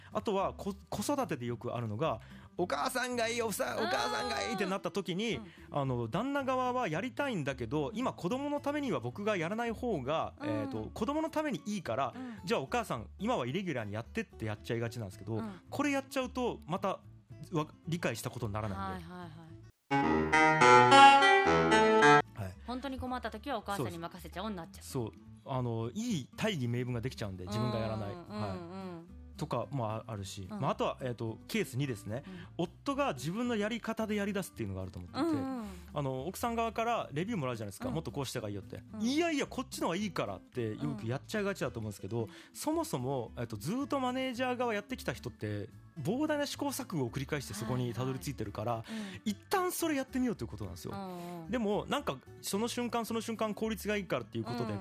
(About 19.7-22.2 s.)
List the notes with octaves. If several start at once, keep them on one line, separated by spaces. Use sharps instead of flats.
C#3
D#2
D#3
B2
C#4
G4
E2
A3
D3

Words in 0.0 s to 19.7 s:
あとは子子育てでよくあるのがお母さんがいいおさお母さんがいいってなった時にあの旦那側はやりたいんだけど今子供のためには僕がやらない方がうん。えーと子供のためにいいからうん。じゃあお母さん今はイレギュラーにやってってやっちゃいがちなんですけどうん。これやっちゃうとまたわ理解したことにならないんで